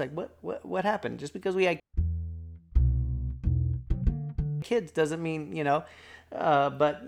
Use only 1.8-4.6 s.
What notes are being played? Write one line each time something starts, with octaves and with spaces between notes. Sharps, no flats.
E2
C2 B2
B1 E2
C3 F#3
D3 A#3
D3